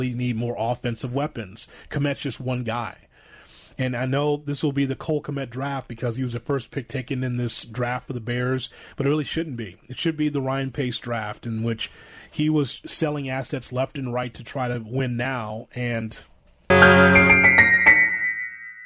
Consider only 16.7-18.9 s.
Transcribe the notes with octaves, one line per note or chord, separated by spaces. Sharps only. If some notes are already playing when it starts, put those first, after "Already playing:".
Already playing: F#2 C#3 F#3
F6 G6
C7 D7
C7 D7
B6 C#7
A#6 C7
B6 C#7